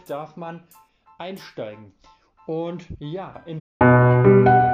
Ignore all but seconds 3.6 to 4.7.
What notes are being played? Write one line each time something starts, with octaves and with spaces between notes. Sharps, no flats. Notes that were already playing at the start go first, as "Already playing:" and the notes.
B2
G3
F#5